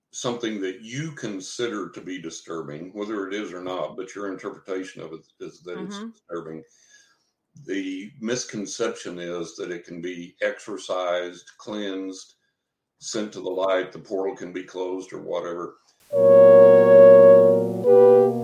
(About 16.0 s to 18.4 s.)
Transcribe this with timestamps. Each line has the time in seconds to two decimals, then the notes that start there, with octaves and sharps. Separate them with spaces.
16.13 A#2 F#3 B3 A#4 C#5
17.85 B2 A#3 G4 B4